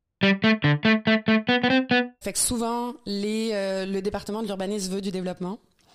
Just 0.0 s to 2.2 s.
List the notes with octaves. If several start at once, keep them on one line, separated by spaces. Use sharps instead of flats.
G3
A3
D3
A3
A3
A3
B3
B3
C4
B3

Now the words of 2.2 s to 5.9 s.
Fait que souvent, les, le département de l'urbanisme veut du développement